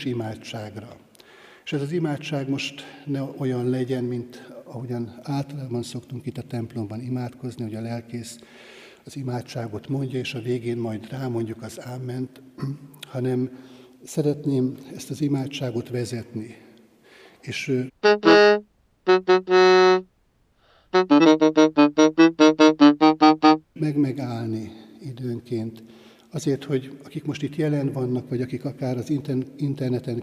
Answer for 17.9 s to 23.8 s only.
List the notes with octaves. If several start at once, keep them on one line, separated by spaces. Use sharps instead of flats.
G#3
E3 G#3
F#3
F#3
F#3
F#3
D3
E3
D#3
D#3
D#3
D3
D#3
E3
D#3
D#3
D3
D#3
D#3
D#3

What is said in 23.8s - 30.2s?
meg-megállni időnként, azért, hogy akik most itt jelen vannak, vagy akik akár az interneten